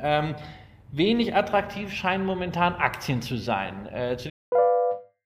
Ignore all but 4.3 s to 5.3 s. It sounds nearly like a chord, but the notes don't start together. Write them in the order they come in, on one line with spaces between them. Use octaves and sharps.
B4 F5 D5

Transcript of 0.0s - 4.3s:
Ähm, Wenig attraktiv scheinen momentan Aktien zu sein. Äh, zu